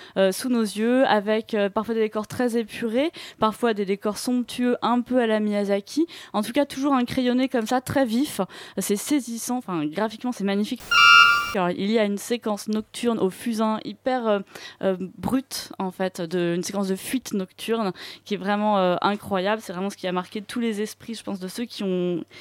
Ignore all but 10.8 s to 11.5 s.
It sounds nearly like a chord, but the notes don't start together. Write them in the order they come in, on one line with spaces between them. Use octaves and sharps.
F6 E6 D6